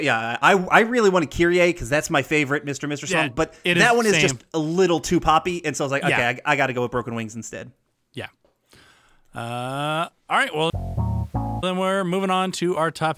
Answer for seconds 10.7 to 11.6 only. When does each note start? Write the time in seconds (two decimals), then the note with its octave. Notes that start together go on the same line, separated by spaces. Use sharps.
10.73 F1
10.97 D#2 A2 F#3
11.34 A1 A2 B3 C#4